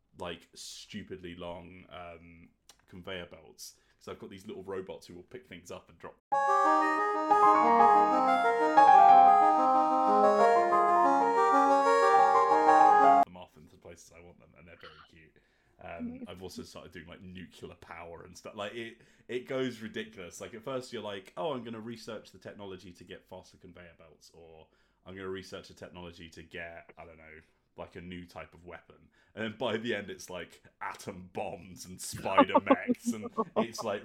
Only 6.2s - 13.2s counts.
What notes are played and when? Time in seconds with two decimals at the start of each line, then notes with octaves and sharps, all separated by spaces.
6.32 C#5 G#5
6.48 G4
6.65 D#4
6.81 D#5
6.98 G#4
7.14 D#4
7.30 G#4 G#5
7.42 D#4 C6
7.55 C#6
7.62 A#3 A#5
7.79 G#4 G#5
7.95 D#4
8.11 C4
8.27 F5
8.44 A#4
8.60 D#4
8.77 C#5 G#5
8.87 G5
8.93 G4 F5
9.09 C4 G5
9.26 G#4
9.41 D#4
9.58 C4
9.74 D#4
9.90 C4
10.07 G#3
10.23 C#5 D#5
10.39 A#4 F5
10.56 F4 C6
10.71 G#4 C6
10.88 F4
10.96 A#5
11.04 C#4
11.20 A#4 A#5
11.37 G4
11.53 C#4
11.70 C#5
11.86 A#4
12.02 G4
12.13 G5
12.18 C#5 G#5
12.34 A#4 C6
12.51 D#4 G#5
12.67 C#5 G5
12.80 G#4 G#5
12.91 G5
13.00 C#4 F5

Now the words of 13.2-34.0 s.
them off into the places I want them, and they're very cute. Um, I've also started doing like nuclear power and stuff. Like it, it goes ridiculous. Like at first you're like, oh, I'm going to research the technology to get faster conveyor belts, or I'm going to research the technology to get, I don't know, like a new type of weapon. And then by the end, it's like atom bombs and spider mechs, and it's like